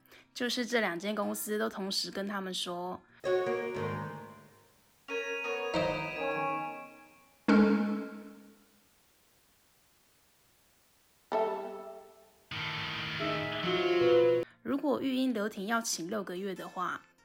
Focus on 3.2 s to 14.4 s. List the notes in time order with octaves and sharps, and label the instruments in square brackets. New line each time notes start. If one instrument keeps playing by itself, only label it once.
[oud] F#4 C#5 D#5
A#3
D2 G#2 D#3
[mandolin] C#4 A#4 [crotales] G#6 D#7 F7
[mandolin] B3 A#4 C#5
[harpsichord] D#4 C5 D#5 [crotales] B6 D7 E7
[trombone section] D#3 C#4 [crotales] G#6 D7
[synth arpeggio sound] G#3 C#4 A4 F6
[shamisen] G3 A4 E5
[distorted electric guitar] A2 D#3
[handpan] D#4 G#4 [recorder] E5
[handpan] F3 F#4 [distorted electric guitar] F#3 [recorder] F4
[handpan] B2 [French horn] B4